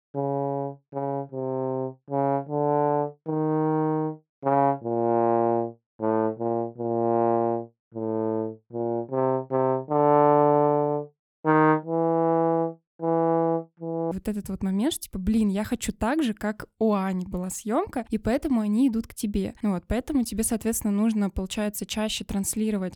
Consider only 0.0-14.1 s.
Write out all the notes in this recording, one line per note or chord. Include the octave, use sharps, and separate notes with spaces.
C#3
C#3
C3
C#3
D3
D#3
C#3
A#2
A2
A#2
A#2
A2
A#2
C3
C3
D3
D#3
E3
E3
E3